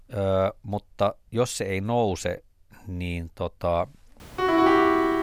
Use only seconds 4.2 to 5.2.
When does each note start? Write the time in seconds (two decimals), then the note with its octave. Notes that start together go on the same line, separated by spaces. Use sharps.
4.38 F#4
4.48 E4
4.58 F#4
4.66 G4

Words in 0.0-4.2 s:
Öö, mutta jos se ei nouse, niin tota,